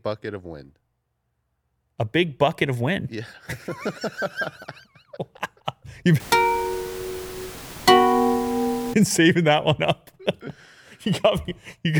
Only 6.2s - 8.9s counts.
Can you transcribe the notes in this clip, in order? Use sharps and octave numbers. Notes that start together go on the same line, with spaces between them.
F#4 A#4
B3 F#4 A#4 G5 B5